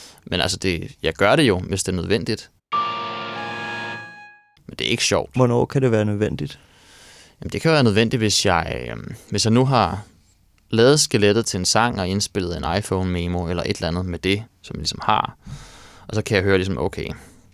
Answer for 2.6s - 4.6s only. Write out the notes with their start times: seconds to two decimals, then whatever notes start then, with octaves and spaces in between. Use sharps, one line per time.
2.73 A2 F3 A#4 D6
3.33 G#5